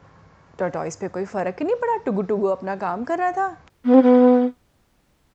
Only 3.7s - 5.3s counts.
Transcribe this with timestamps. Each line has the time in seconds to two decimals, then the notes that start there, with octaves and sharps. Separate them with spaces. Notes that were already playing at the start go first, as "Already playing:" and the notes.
3.85 B3
3.94 C4
4.02 B3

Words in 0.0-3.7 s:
टॉर्टॉइज पे कोई फ़र्क ही नहीं पड़ा। टुगु टुगु अपना काम कर रहा था।